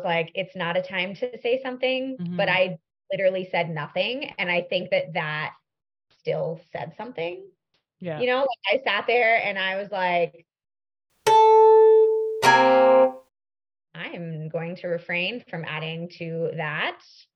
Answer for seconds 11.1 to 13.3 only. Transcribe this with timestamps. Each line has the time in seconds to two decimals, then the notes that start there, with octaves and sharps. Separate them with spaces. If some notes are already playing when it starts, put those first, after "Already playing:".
11.27 A4
12.42 C3 A#3 C4 G#5